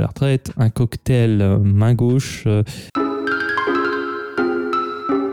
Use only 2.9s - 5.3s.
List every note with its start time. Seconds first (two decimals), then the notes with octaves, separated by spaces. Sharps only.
2.95 C#4 E4 G#4 E6
3.27 G6
3.32 F6
3.40 G6
3.49 G#6
3.57 C6
3.67 C#4 F4 G#4
3.75 E6
3.85 F6
3.93 G6
4.38 C4 F4 G#4 F6
4.73 E6
5.09 C#4 G4